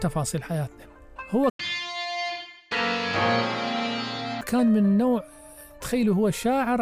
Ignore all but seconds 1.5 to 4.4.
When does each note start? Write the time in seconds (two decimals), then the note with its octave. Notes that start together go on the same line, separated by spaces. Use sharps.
1.60 F4
2.72 F#3 A#3 C#4 A4 B4 A#6 B6 E7
3.14 B1 A#2 D#3 F3 G#3 C4 C#5 G5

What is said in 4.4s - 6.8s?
كان من نوع تخيلوا هو شاعر